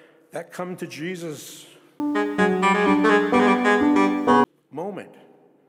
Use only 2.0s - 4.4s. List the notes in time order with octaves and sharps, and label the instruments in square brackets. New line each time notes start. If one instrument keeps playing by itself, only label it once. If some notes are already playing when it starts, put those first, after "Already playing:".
Already playing: [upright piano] D4
[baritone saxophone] G#3
[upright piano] F#3 [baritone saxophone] G#3
[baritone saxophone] G3
G#3
[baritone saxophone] G3 [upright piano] D4
[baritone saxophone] A3
G#3
[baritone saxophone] G3 [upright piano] B3
[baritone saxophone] G#3
G3
G#3
[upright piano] D4
[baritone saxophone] G3
[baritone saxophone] C#3 [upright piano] B3